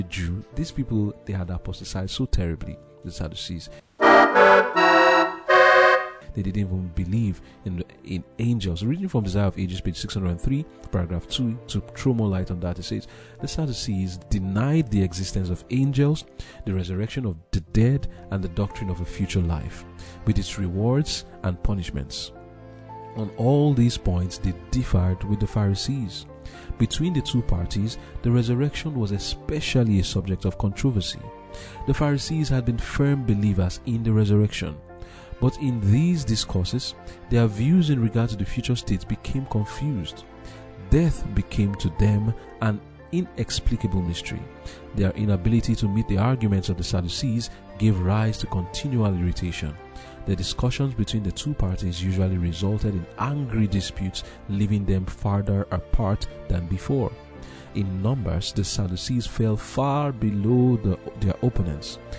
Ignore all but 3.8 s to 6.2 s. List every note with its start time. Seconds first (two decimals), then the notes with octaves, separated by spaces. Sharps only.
4.01 A#3 D4 E4 G4 A#4 D#5
4.34 G3 B3 A4 B4 C#5
4.76 F3 E4 F#4 A#5 E6
5.49 F#4 C5 C#5 D#5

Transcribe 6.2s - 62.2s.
They didn't even believe in in angels. Reading from Desire of Ages, page 603, paragraph 2, to throw more light on that, it says the Sadducees denied the existence of angels, the resurrection of the dead, and the doctrine of a future life, with its rewards and punishments. On all these points, they differed with the Pharisees. Between the two parties, the resurrection was especially a subject of controversy. The Pharisees had been firm believers in the resurrection, but in these discourses, their views in regard to the future state became confused. Death became to them an inexplicable mystery. Their inability to meet the arguments of the Sadducees gave rise to continual irritation. The discussions between the two parties usually resulted in angry disputes, leaving them farther apart than before. In numbers, the Sadducees fell far below the, their opponents,